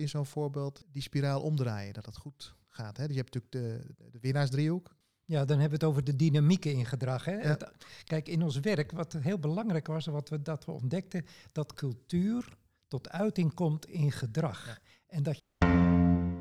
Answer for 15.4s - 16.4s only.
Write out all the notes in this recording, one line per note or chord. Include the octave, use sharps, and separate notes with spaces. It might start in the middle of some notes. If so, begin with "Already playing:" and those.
F2